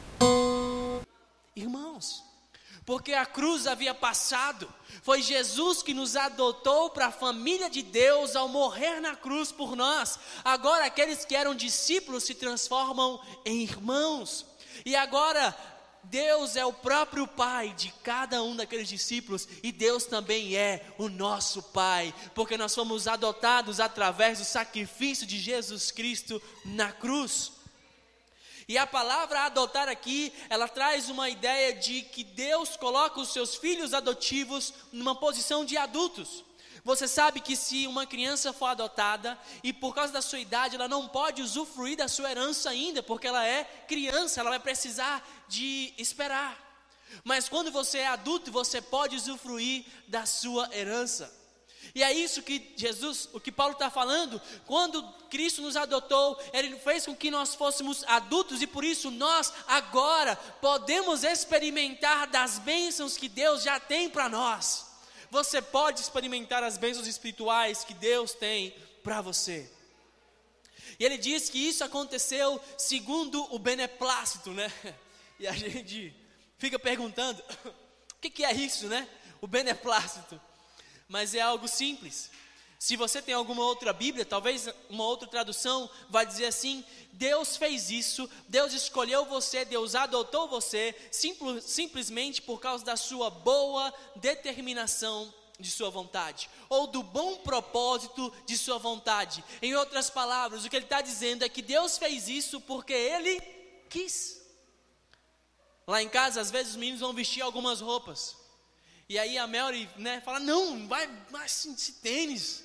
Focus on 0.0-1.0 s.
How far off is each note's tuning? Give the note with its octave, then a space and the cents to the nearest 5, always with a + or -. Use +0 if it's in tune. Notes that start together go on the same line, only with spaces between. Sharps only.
B3 +0 F#5 +0 C6 -5